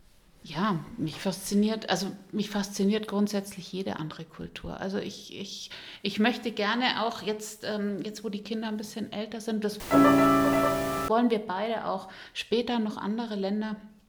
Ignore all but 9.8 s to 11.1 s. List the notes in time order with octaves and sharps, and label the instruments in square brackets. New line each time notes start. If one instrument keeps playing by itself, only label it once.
[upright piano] C#3 G3 C#4 E4 E5
D5
E5
D5
E5
D5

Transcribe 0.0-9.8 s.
Ja, mich fasziniert, also mich fasziniert grundsätzlich jede andere Kultur. Also ich, ich, ich möchte gerne auch jetzt, ähm, jetzt, wo die Kinder ein bisschen älter sind, das